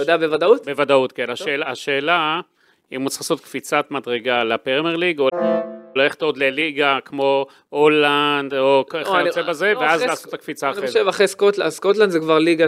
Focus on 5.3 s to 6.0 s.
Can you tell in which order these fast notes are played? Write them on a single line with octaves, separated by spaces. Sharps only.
F3 E3 A3